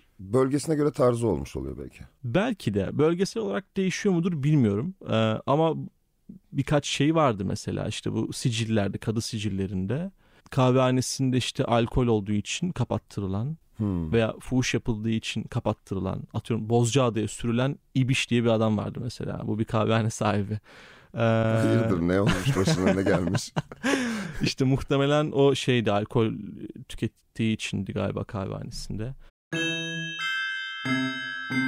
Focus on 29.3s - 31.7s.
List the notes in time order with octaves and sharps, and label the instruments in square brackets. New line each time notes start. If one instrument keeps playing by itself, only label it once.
[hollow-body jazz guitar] E3 [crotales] G#6 E7 G7
[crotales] E6 G6 C7 G7
[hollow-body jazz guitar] C3 [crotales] E6 G#6 C7
[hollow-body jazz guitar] C3 [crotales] G6 C7